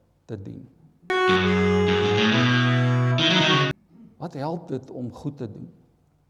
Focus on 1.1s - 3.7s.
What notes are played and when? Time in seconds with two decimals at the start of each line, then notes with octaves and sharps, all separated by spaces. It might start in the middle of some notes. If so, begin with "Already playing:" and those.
Already playing: F#4
1.29 F#2
1.45 G#4
1.88 F#2
2.03 G#2
2.17 A2
2.32 B2 E4
3.19 D#3 E4
3.30 F#3 D#4
3.41 D#3
3.48 C#3 F#4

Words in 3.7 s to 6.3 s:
Wat help dit om goed te doen?